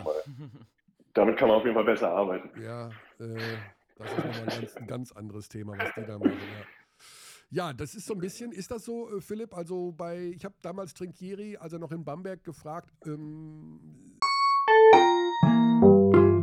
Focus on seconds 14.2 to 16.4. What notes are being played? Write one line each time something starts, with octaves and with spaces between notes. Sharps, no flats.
C#6
A4
F4 G5 A#5
E3 A#3
G2
E3 F4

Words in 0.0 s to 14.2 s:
mal, damit kann man auf jeden Fall besser arbeiten. ja, äh, das ist nochmal ein ganz, ein ganz anderes Thema, was die da machen. Ja. Ja, das ist so ein bisschen, ist das so, äh, Philipp? Also bei, ich habe damals Trinkieri, als er noch in Bamberg gefragt, ähm,